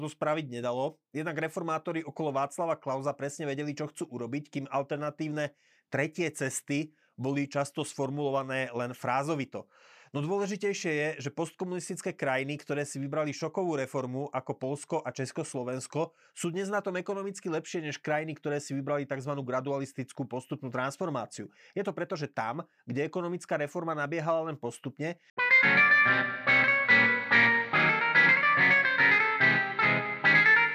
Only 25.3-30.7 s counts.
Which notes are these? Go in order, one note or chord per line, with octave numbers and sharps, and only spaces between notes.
B4
C5
C#3 F#3 A3 C#4 C#5
D5
D5
B2 G3 C4
B2 G3 C4 C#5
C5
C#5
A#2 G3 A#3 C#4 B4
A#2 G3 A#3 C#4 A#4
D#3 F#3 A#3 C#4 G#4
A4
A#4
D#3 F#3 A#3 C#4 B4
C5
C#5
D5
C#3 F#3 B3 C#5
C#5
C5
C#3 F#3 B3 A#4
G#4
A4
C3 E3 G#3 G4
A4
C3 E3 G#3 G#4
D#3 G#3 C#4 G4
G#4
A4
A#4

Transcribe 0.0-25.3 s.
to spraviť nedalo. Jednak reformátori okolo Václava Klauza presne vedeli, čo chcú urobiť, kým alternatívne tretie cesty boli často sformulované len frázovito. No dôležitejšie je, že postkomunistické krajiny, ktoré si vybrali šokovú reformu ako Polsko a Československo, sú dnes na tom ekonomicky lepšie než krajiny, ktoré si vybrali tzv. gradualistickú postupnú transformáciu. Je to preto, že tam, kde ekonomická reforma nabiehala len postupne,